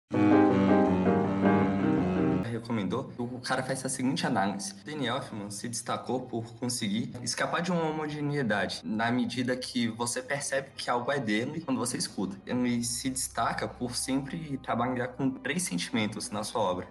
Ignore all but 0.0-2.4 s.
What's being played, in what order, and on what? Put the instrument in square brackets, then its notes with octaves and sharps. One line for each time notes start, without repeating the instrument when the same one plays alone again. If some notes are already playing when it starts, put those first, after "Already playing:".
[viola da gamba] G#2 [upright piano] B2
[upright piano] G#3 C4 D#4 G4
[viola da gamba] G2 [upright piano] B2
[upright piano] G#3 C4 D#4 G4
[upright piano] A#1 [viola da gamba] F#2
[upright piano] G#2 D#3 G3 A#3
[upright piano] A#1 [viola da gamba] G2
[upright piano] G#2 D#3 G3 A#3
C#2
C3 D#3
[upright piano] C#2 [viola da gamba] F#2
[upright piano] C3 D#3